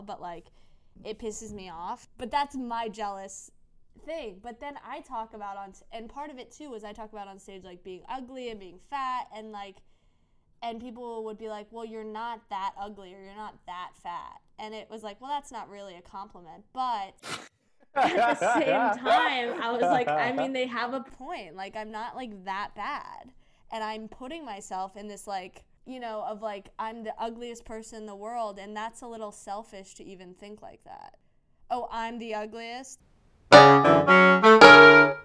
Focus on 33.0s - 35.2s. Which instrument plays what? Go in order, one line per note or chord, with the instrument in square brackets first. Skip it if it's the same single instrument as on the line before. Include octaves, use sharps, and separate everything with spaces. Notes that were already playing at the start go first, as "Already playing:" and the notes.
[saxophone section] C#3 [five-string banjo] G#4 D5 F#5
[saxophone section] F#2 D3 E3
F#3 C#4
A3
[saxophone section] D3 E4 A#4 [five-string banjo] G#4 C#5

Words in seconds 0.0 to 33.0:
But like it pisses me off. But that's my jealous thing. But then I talk about on and part of it too was I talk about on stage like being ugly and being fat and like and people would be like, "Well, you're not that ugly or you're not that fat." And it was like, "Well, that's not really a compliment." But At the same time, I was like, I mean, they have a point. Like I'm not like that bad. And I'm putting myself in this like, you know, of like I'm the ugliest person in the world and that's a little selfish to even think like that. Oh, I'm the ugliest.